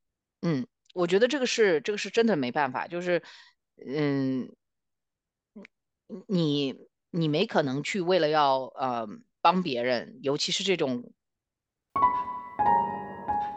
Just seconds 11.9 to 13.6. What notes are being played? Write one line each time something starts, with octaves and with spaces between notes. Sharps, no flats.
C#6
B5
G#5
A#5
G#5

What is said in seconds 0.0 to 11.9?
嗯，我觉得这个是这个是真的没办法，就是，嗯，你你没可能去为了要呃帮别人，尤其是这种